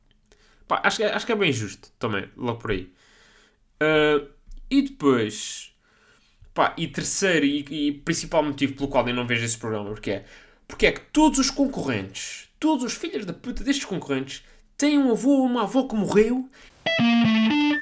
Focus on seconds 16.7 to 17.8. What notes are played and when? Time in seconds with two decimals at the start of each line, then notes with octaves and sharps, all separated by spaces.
16.87 E5
17.00 A#3
17.25 A3
17.51 D4